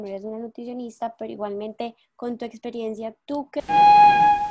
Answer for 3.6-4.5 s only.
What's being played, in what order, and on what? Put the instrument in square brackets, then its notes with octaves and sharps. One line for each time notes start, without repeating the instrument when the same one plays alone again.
[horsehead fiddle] G#5